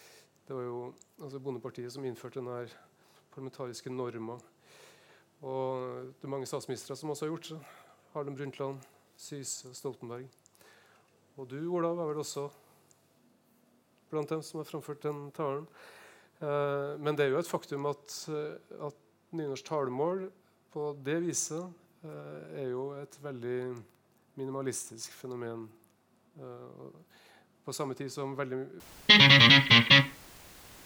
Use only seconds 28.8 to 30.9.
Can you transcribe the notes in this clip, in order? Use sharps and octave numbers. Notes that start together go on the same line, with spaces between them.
G#3
C#3
C#3
A#2
C#3
A#2
C#3